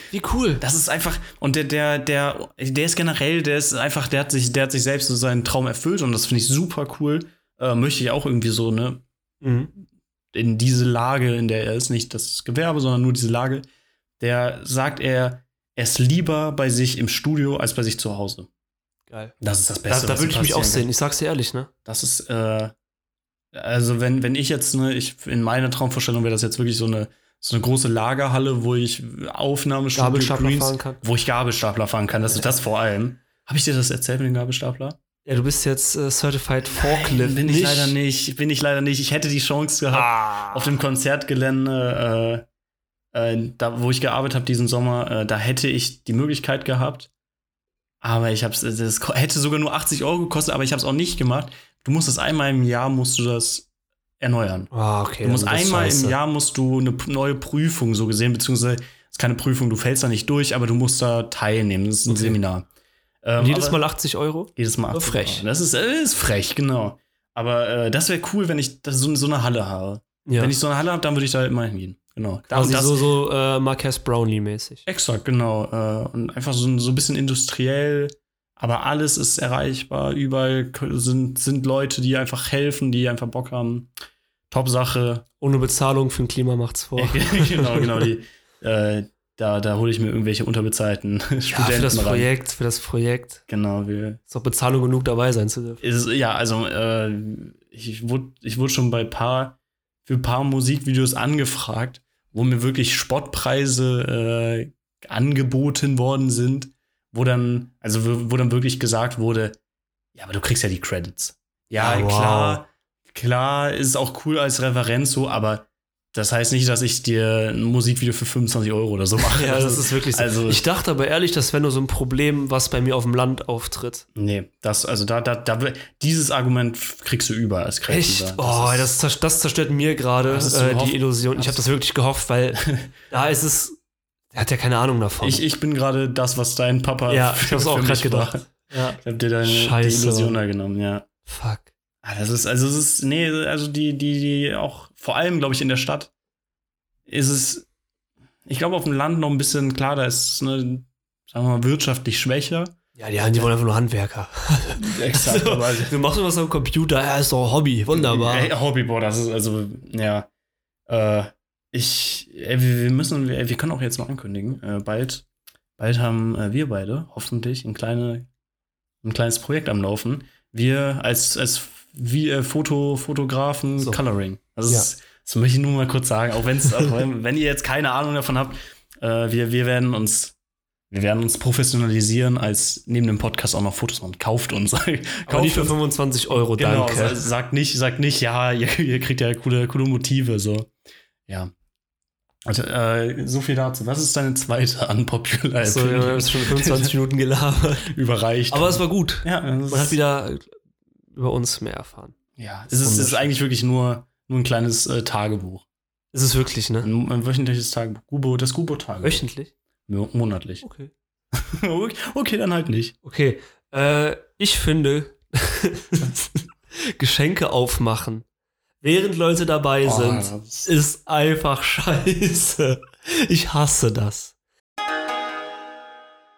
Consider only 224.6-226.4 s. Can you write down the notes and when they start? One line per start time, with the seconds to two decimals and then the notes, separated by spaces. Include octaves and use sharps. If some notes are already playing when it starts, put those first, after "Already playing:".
224.78 G#4
224.88 D#3 F#4
225.08 G#3 B3 G#4
225.29 D#3